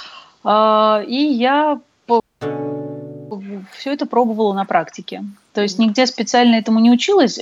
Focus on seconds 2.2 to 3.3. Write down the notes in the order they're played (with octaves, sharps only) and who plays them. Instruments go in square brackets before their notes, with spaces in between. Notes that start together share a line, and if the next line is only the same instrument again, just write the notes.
[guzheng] B2 D3 C#4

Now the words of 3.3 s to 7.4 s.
все это пробовала на практике. То есть нигде специально этому не училась.